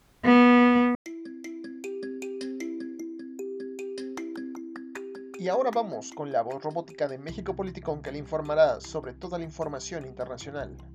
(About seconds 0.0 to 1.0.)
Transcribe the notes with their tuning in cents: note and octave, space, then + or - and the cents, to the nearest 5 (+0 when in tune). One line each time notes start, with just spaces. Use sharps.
B3 -20